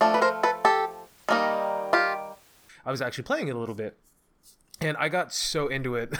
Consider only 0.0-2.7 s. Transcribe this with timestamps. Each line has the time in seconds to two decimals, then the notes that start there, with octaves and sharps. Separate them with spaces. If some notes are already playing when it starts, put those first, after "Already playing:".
0.01 F3 A3 D4
0.14 B4
0.22 A#4 C5
0.43 A4 B4
0.65 G4 A4
1.29 D#3 G3 A#3 D#4
1.93 F4 G4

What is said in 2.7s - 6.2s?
i was actually playing it a little bit and I got so into it.